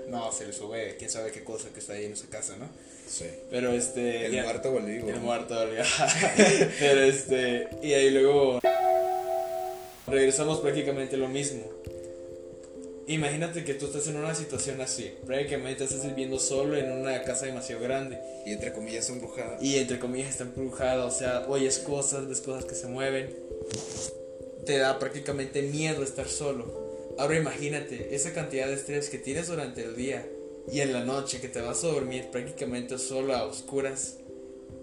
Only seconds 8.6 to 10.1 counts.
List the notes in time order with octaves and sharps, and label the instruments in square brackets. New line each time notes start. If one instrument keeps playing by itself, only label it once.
[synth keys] F#4 E5 F#5 G5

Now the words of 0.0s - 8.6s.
No, se le sube, quién sabe qué cosa que está ahí en esa casa, ¿no? Sí. Pero este... El ya- muerto o el muerto, olvidado. Pero este, y ahí luego